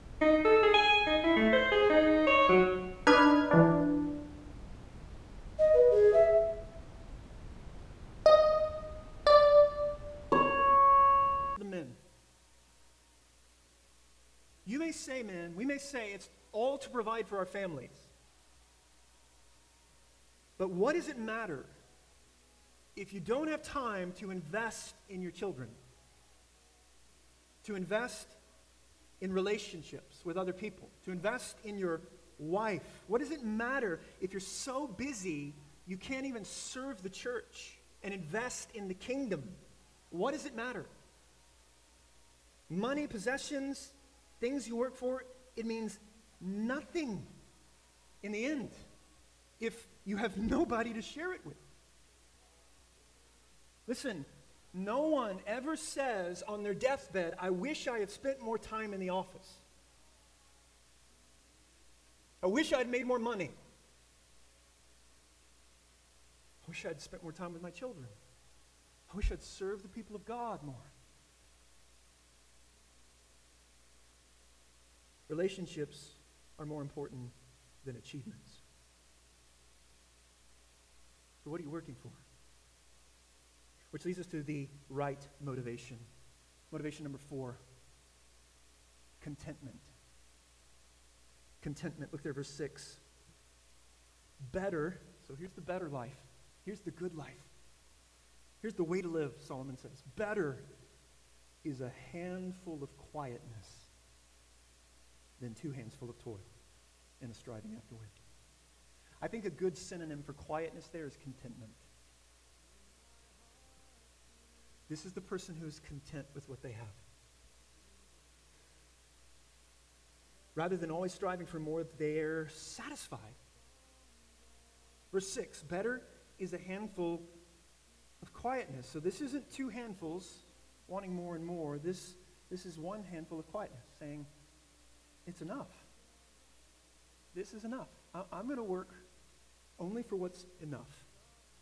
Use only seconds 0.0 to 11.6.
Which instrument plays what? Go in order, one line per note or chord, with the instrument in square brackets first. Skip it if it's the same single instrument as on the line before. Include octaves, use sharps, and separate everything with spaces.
[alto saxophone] D#4
A4
G#4
G#5
D#4
E4
A3
C5
G#4
D#4
C#5
F#3
[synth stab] D4 D#4 B4 F6 G#6
E3 D4
[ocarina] D#5
B4
G#4
E5
[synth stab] D#5
D5
[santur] C#5